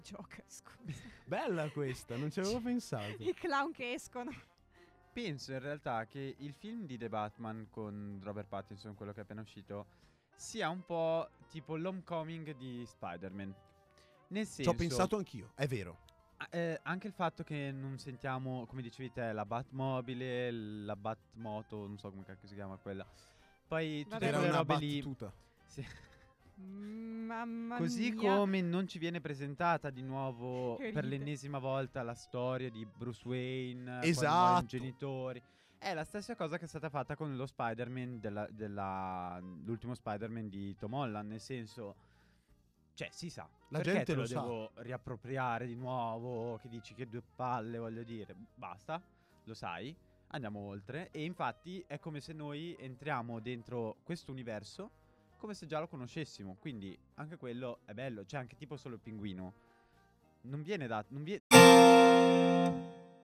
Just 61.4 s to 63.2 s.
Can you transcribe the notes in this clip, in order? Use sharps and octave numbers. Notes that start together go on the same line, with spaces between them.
F3 C4 A#4 A5 D6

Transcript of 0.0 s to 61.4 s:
Joker? Scusa. Bella questa, non ci avevo pensato. I clown che escono. Penso in realtà che il film di The Batman con Robert Pattinson, quello che è appena uscito, sia un po' tipo l'homecoming di Spider-Man. Nel Ci senso, ho pensato anch'io, è vero. eh, anche il fatto che non sentiamo, come dicevi te, la Batmobile, la Batmoto, non so come cacchio si chiama quella. Poi tutte Vabbè, Era quelle una robe lì. battuta. Sì. Mamma Così mia. come non ci viene presentata di nuovo Che per ride. l'ennesima volta la storia di Bruce Wayne, Esatto. i genitori. È la stessa cosa che è stata fatta con lo Spider-Man della, della- l'ultimo Spider-Man di Tom Holland, nel senso cioè si sa. La Perché gente te lo lo sa. devo riappropriare di nuovo, che dici che due palle, voglio dire. Basta, lo sai. Andiamo oltre e infatti è come se noi entriamo dentro questo universo come se già lo conoscessimo, quindi anche quello è bello, c'è anche tipo solo il pinguino. Non, viene dat- non, vie-